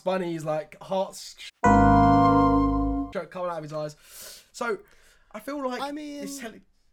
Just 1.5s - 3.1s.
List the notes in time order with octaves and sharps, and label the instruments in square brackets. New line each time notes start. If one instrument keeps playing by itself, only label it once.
[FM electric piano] G#1 B4 [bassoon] A#3 [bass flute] C#4 [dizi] C6